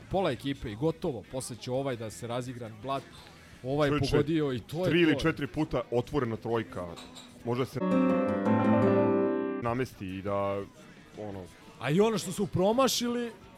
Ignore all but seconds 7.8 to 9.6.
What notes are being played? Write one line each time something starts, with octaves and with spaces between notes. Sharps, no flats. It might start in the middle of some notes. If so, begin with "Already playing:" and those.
Already playing: F#3 D4
C4
G2
G2
A2 C4
C4
A2
D4
G3
D4